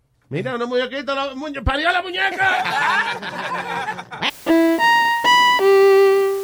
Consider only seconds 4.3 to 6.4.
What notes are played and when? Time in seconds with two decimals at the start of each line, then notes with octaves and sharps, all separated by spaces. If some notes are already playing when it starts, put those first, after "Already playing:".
4.47 E4
4.81 A#5
5.25 B5
5.62 G4